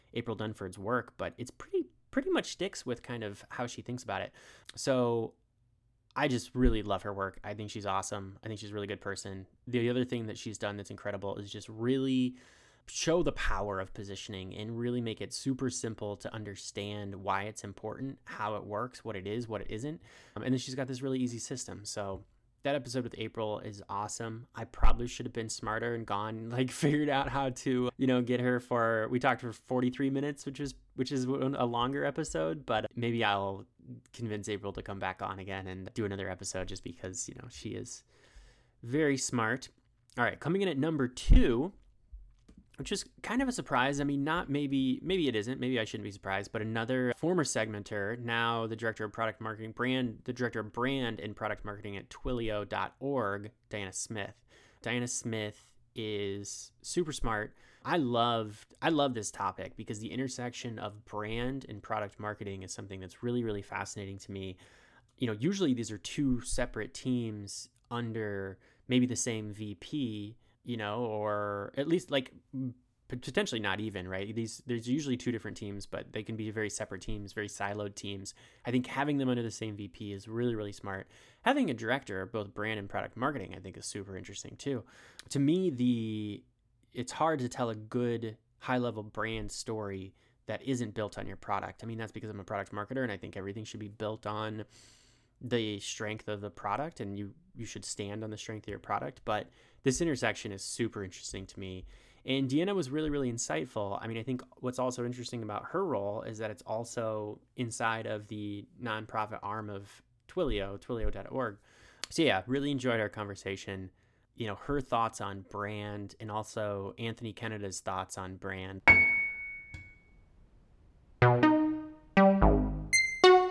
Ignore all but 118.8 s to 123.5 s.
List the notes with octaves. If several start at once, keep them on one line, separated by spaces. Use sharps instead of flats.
C#7
B2
D#4
G3
G#1
C7
F#4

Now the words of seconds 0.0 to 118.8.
April Dunford's work, but it's pretty pretty much sticks with kind of how she thinks about it. So I just really love her work. I think she's awesome. I think she's a really good person. The other thing that she's done that's incredible is just really show the power of positioning and really make it super simple to understand why it's important, how it works, what it is, what it isn't. Um, and then she's got this really easy system. So that episode with April is awesome. I probably should have been smarter and gone like figured out how to, you know, get her for we talked for 43 minutes, which is which is a longer episode, but maybe I'll convince April to come back on again and do another episode just because, you know, she is very smart. All right, coming in at number 2 which is kind of a surprise. I mean, not maybe, maybe it isn't. Maybe I shouldn't be surprised. But another former segmenter, now the director of product marketing, brand, the director of brand and product marketing at Twilio.org, Diana Smith. Diana Smith is super smart. I love, I love this topic because the intersection of brand and product marketing is something that's really, really fascinating to me. You know, usually these are two separate teams under maybe the same VP you know, or at least like potentially not even right? These there's usually two different teams but they can be very separate teams very siloed teams. I think having them under the same vp is really really smart. Having a director of both brand and product marketing i think is super interesting too. To me the it's hard to tell a good high level brand story that isn't built on your product. I mean that's because i'm a product marketer and i think everything should be built on the strength of the product and you you should stand on the strength of your product but this intersection is super interesting to me and Diana was really, really insightful. I mean, I think what's also interesting about her role is that it's also inside of the nonprofit arm of Twilio, twilio.org. So, yeah, really enjoyed our conversation. You know, her thoughts on brand and also Anthony Kennada's thoughts on brand.